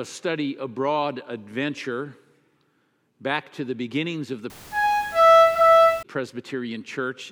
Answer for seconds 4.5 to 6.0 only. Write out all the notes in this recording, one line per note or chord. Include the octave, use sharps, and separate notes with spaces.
G#5
E5
E5